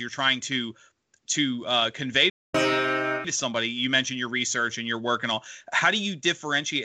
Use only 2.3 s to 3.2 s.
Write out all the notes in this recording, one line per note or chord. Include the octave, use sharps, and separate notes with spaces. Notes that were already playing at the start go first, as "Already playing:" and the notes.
C3 D#4